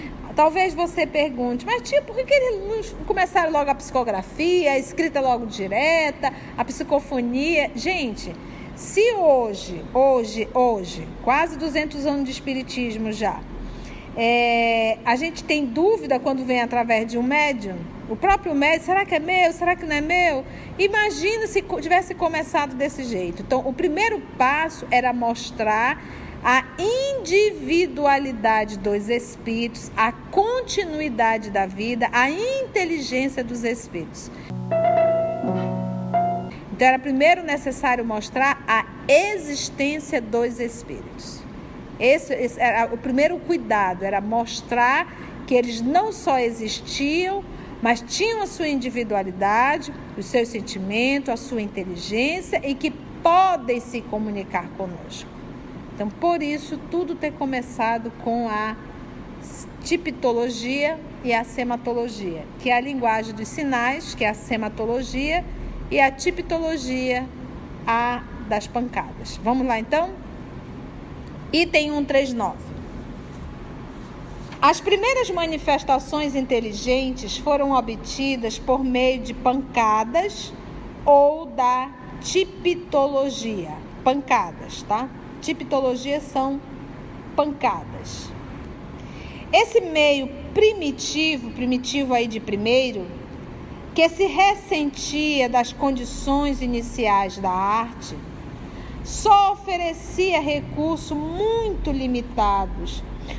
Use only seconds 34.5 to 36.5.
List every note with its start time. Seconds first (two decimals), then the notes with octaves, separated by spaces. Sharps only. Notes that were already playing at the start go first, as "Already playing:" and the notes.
Already playing: B2 F#3
34.71 E5
34.84 F5
34.97 E5
35.43 B2 F#3
36.14 F5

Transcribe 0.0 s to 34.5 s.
Talvez você pergunte, mas tia, por que eles não começaram logo a psicografia, a escrita logo direta, a psicofonia? Gente, se hoje, hoje, hoje, quase 200 anos de espiritismo já, é, a gente tem dúvida quando vem através de um médium, o próprio médium, será que é meu? Será que não é meu? Imagina se tivesse começado desse jeito. Então, o primeiro passo era mostrar a individualidade dos espíritos, a continuidade da vida, a inteligência dos espíritos.